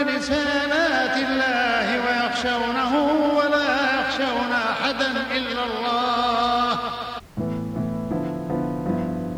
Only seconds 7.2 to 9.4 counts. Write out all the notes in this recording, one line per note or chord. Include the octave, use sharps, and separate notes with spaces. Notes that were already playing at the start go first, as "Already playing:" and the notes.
A2 E3 B3
A2 E3 B3
D3 F3 B3 E4
D3 F3 B3 E4
G2 F3 B3 E4